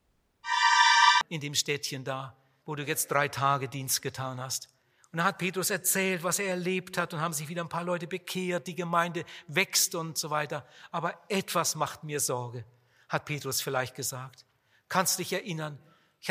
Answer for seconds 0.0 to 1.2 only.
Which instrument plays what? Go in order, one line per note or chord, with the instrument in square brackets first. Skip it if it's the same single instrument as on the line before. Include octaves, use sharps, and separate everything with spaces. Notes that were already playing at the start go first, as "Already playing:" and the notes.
[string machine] A#5 B5 D6 G6 A6 A#6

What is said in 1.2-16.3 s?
in dem Städtchen da, wo du jetzt drei Tage Dienst getan hast? Und dann hat Petrus erzählt, was er erlebt hat und haben sich wieder ein paar Leute bekehrt, die Gemeinde wächst und so weiter. Aber etwas macht mir Sorge, hat Petrus vielleicht gesagt. Kannst dich erinnern, ich